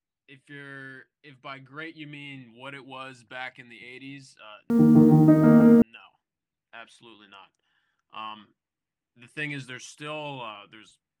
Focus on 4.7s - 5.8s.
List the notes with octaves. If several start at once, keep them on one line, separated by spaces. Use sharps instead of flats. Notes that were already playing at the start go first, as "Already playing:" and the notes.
Already playing: A#3
D#3
D#3
D#3
D#4
A#3
A#3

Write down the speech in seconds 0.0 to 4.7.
if you're if by great you mean what it was back in the 80s uh